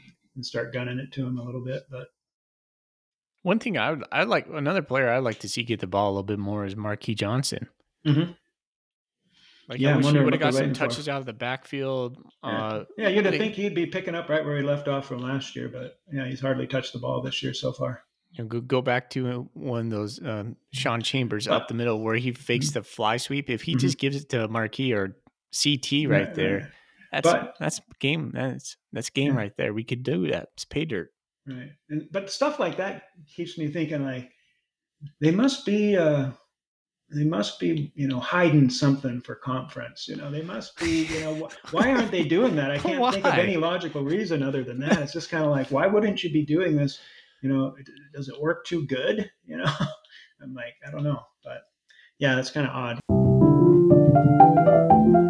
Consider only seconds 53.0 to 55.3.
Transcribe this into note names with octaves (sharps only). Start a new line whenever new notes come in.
C2
C2
D3 E4
F3
F4
F3
D3 D5
D3
F5
D3
E3 G5
E3 F5
D5
E3 E5
D2 G5
F3
F5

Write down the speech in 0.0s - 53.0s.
and start gunning it to him a little bit, but. One thing I would I like another player I'd like to see get the ball a little bit more is Marquis Johnson. Mhm. Like Yeah, I I'm wish he would have got some waiting for. touches out of the backfield. Uh, Yeah, you'd think he'd be picking up right where he left off from last year, but yeah, he's hardly touched the ball this year so far. you know, go, go back to one of those um, Sean Chambers up the middle where he fakes the fly sweep. If he Mhm. just gives it to Marquis or CT right Right, there, that's But- that's game. That's that's game Yeah. right there. We could do that. It's pay dirt. Right. And, but stuff like that keeps me thinking like they must be uh they must be, you know, hiding something for conference. You know, they must be, you know, wh- why aren't they doing that? I can't think of any logical reason other than that. It's just kind of like, why wouldn't you be doing this? You know, does it work too good? You know, I'm like, I don't know, but yeah, that's kind of odd.